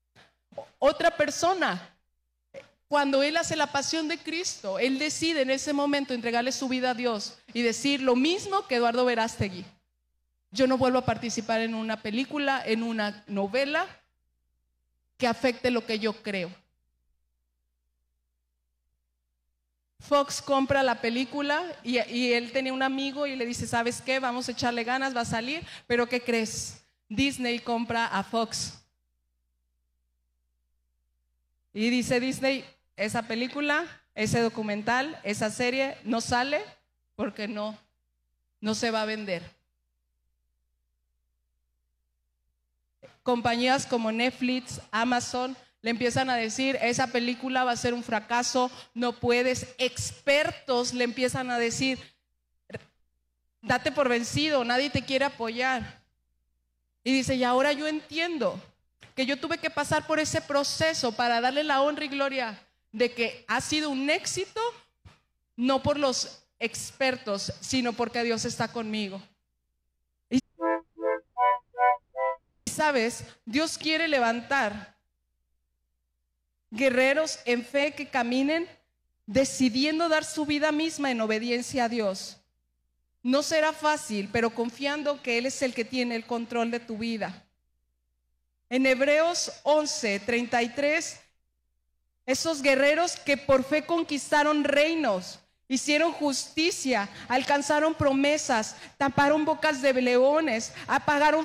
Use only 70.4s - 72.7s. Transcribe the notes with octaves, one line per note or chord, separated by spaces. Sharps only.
E4 A4 C5
E4 A4 C5
B4 D5 F#5 B5
B4 D5 F#5 B5
C5 E5 G5 B5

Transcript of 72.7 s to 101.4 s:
sabes, Dios quiere levantar guerreros en fe que caminen decidiendo dar su vida misma en obediencia a Dios. No será fácil, pero confiando que Él es el que tiene el control de tu vida. En Hebreos 11, 33, esos guerreros que por fe conquistaron reinos, hicieron justicia, alcanzaron promesas, taparon bocas de leones, apagaron